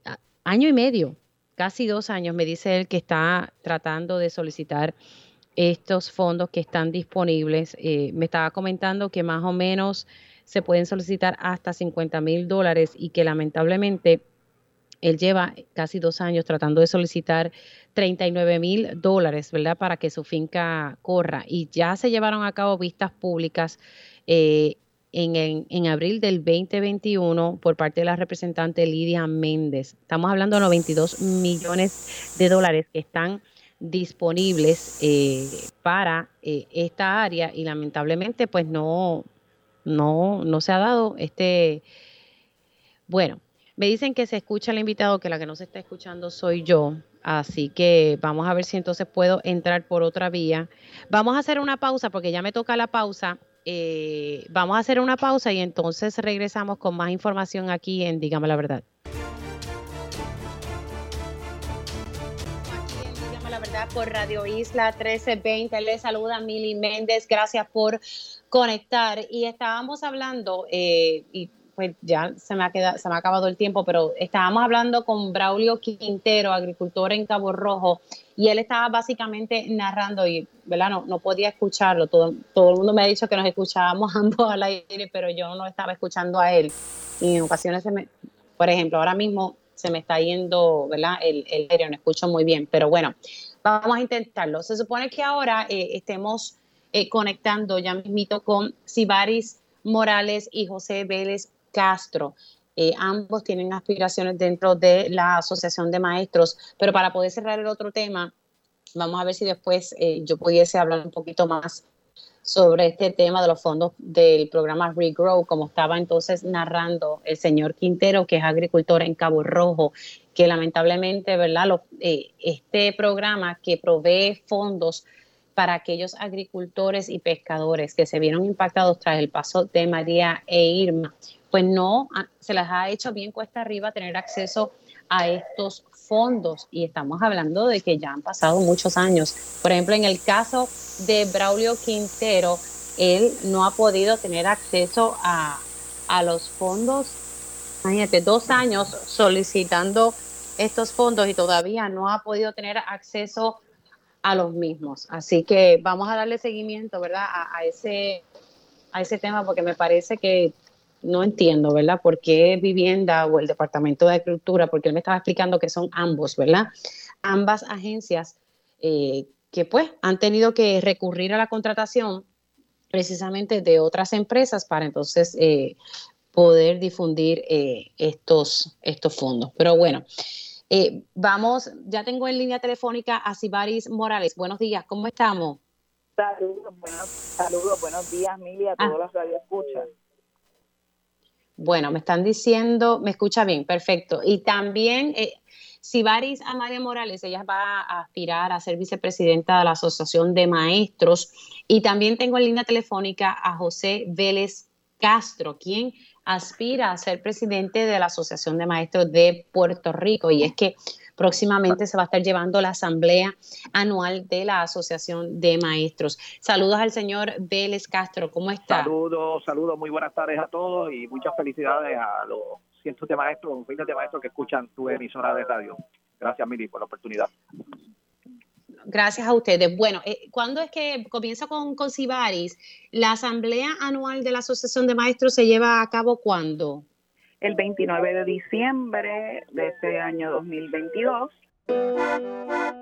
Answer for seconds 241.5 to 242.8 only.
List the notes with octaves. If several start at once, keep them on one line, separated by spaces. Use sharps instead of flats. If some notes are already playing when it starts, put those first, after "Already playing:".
G3 B3
D4 F4 B4
G3
D4 F4 B4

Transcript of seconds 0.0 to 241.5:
año y medio, casi dos años, me dice él que está tratando de solicitar estos fondos que están disponibles. Me estaba comentando que más o menos se pueden solicitar hasta 50 mil dólares y que lamentablemente él lleva casi dos años tratando de solicitar 39 mil dólares, ¿verdad? Para que su finca corra. Y ya se llevaron a cabo vistas públicas eh, en, en, abril del 2021 por parte de la representante Lidia Méndez. Estamos hablando de 92 millones de dólares que están disponibles eh, para eh, esta área y lamentablemente pues no, no, no se ha dado este, bueno, me dicen que se escucha el invitado, que la que no se está escuchando soy yo, así que vamos a ver si entonces puedo entrar por otra vía. Vamos a hacer una pausa porque ya me toca la pausa. Eh, vamos a hacer una pausa y entonces regresamos con más información aquí en Dígame la verdad. por Radio Isla 1320. Les saluda Mili Méndez. Gracias por conectar. Y estábamos hablando, eh, y pues ya se me, ha quedado, se me ha acabado el tiempo, pero estábamos hablando con Braulio Quintero, agricultor en Cabo Rojo, y él estaba básicamente narrando, y ¿verdad? No, no podía escucharlo. Todo, todo el mundo me ha dicho que nos escuchábamos ambos al aire, pero yo no estaba escuchando a él. Y en ocasiones se me, por ejemplo, ahora mismo se me está yendo, ¿verdad? El, el aire, no escucho muy bien, pero bueno, Vamos a intentarlo. Se supone que ahora eh, estemos eh, conectando ya mismito con Sibaris Morales y José Vélez Castro. Eh, ambos tienen aspiraciones dentro de la Asociación de Maestros, pero para poder cerrar el otro tema, vamos a ver si después yo pudiese hablar un poquito más sobre este tema de los fondos del programa Regrow, como estaba entonces narrando el señor Quintero, que es agricultor en Cabo Rojo, que lamentablemente, ¿verdad? Eh, este programa que provee fondos para aquellos agricultores y pescadores que se vieron impactados tras el paso de María e Irma, pues no se les ha hecho bien cuesta arriba tener acceso a estos fondos y estamos hablando de que ya han pasado muchos años. Por ejemplo, en el caso de Braulio Quintero, él no ha podido tener acceso a, a los fondos, imagínate, dos años solicitando estos fondos y todavía no ha podido tener acceso a los mismos. Así que vamos a darle seguimiento, ¿verdad? A, ese, a ese tema porque me parece que no entiendo, ¿verdad? ¿Por qué Vivienda o el Departamento de Agricultura? Porque él me estaba explicando que son ambos, ¿verdad? Ambas agencias eh, que pues han tenido que recurrir a la contratación precisamente de otras empresas para entonces eh, poder difundir eh, estos, estos fondos. Pero bueno, eh, vamos, ya tengo en línea telefónica a Sibaris Morales. Buenos días, ¿cómo estamos? Saludos, buenos, saludos, buenos días, Mili, a todos ah. los radioescuchas. Bueno, me están diciendo, me escucha bien, perfecto. Y también, eh, Sibaris Amalia Morales, ella va a aspirar a ser vicepresidenta de la Asociación de Maestros. Y también tengo en línea telefónica a José Vélez Castro, quien aspira a ser presidente de la Asociación de Maestros de Puerto Rico. Y es que próximamente se va a estar llevando la asamblea anual de la Asociación de Maestros. Saludos al señor Vélez Castro, ¿cómo está? Saludos, saludos, muy buenas tardes a todos y muchas felicidades a los cientos de maestros, miles de maestros que escuchan tu emisora de radio. Gracias, Miri, por la oportunidad. Gracias a ustedes. Bueno, eh, ¿cuándo es que comienza con, con Cibaris? ¿La asamblea anual de la Asociación de Maestros se lleva a cabo cuándo? El 29 de diciembre de este año 2022